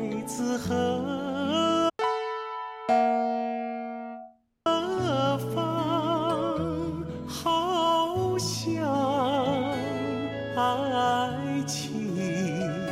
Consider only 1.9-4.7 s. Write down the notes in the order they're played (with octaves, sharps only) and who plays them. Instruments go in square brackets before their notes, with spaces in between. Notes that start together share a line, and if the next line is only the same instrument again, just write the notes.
[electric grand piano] A4 F#5 B5
[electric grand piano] A#3 [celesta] E5 F#5